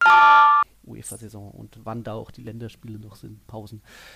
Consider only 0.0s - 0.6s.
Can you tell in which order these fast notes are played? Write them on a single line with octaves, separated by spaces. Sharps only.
F6 A5 D6